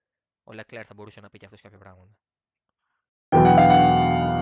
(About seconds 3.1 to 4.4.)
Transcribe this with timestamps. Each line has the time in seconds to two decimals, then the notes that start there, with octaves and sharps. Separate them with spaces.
3.32 E2 B2 F#3 B3 G5
3.45 F#5
3.57 F5
3.70 F#5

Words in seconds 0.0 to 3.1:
ο Λεκλέρ θα μπορούσε να πει και αυτός κάποια πράγματα;